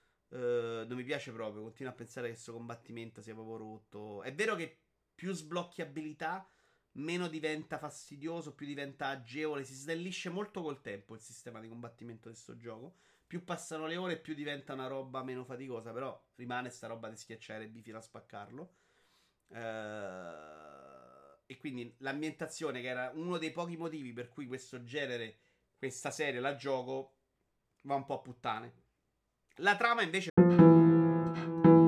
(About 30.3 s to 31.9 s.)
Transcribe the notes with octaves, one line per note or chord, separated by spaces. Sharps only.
F3
E3
E3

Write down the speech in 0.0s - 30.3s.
Uh, non mi piace proprio. Continuo a pensare che questo combattimento sia proprio rotto. È vero che più sblocchi abilità, meno diventa fastidioso, più diventa agevole. Si snellisce molto col tempo il sistema di combattimento di questo gioco. Più passano le ore, più diventa una roba meno faticosa. Però rimane sta roba di schiacciare B fino a spaccarlo. Uh, e quindi l'ambientazione, che era uno dei pochi motivi per cui questo genere questa serie la gioco va un po' a puttane. La trama invece